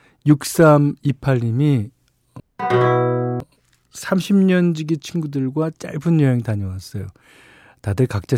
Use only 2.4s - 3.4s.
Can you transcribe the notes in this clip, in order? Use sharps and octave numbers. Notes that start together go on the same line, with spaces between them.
B3
B2
E4